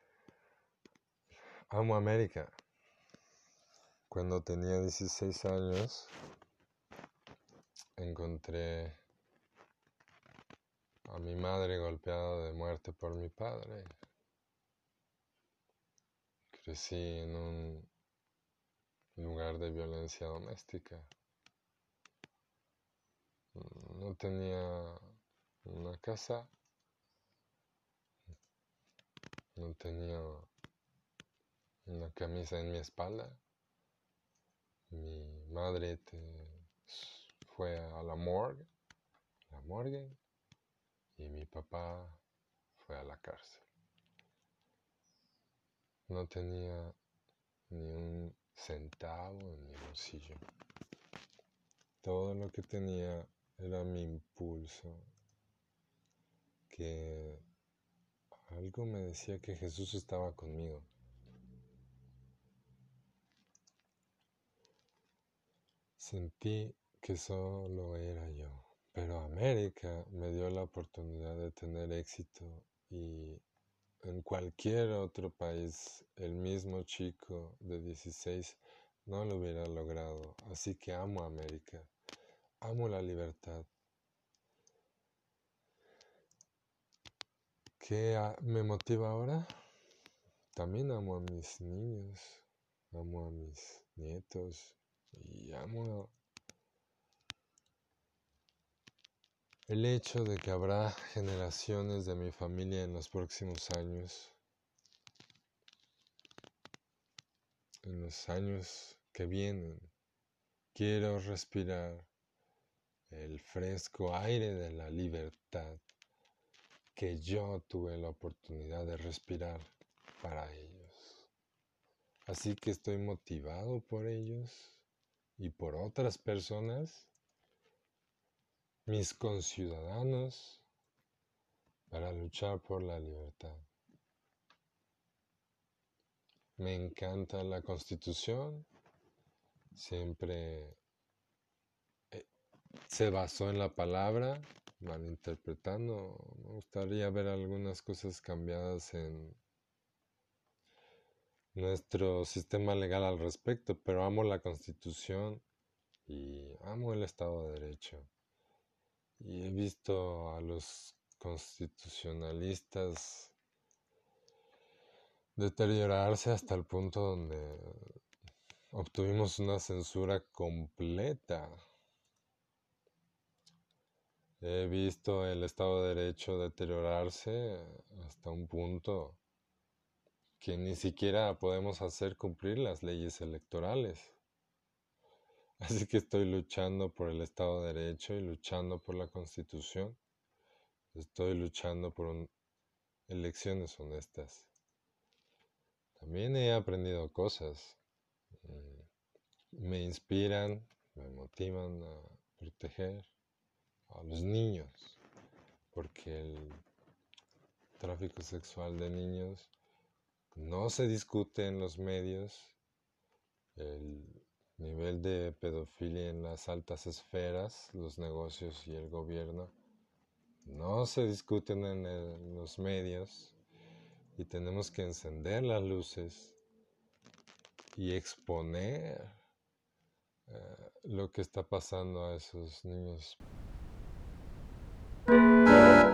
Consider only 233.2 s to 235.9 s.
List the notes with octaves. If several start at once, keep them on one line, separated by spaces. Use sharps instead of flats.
A#3 G#4 B4
C#2 G2 D4 A#4 E5 G#5